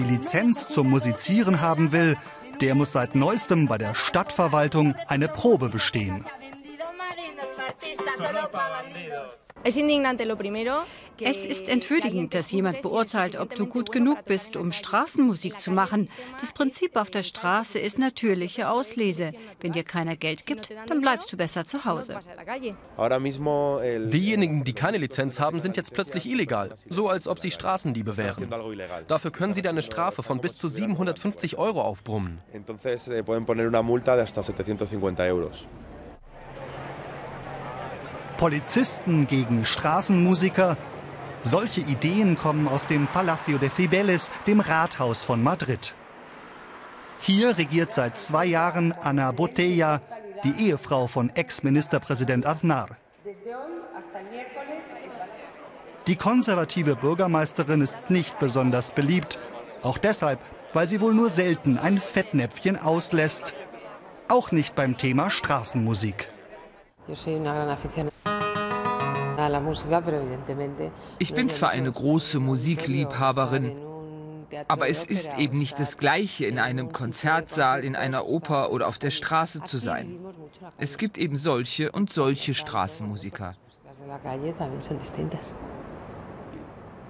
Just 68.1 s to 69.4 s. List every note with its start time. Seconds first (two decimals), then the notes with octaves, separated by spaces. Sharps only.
68.26 G#3
68.41 G#3
68.55 G#3
68.70 B3
68.85 B3
69.00 C#3
69.15 C#3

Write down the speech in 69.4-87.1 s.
Ich bin zwar eine große Musikliebhaberin, aber es ist eben nicht das Gleiche, in einem Konzertsaal, in einer Oper oder auf der Straße zu sein. Es gibt eben solche und solche Straßenmusiker.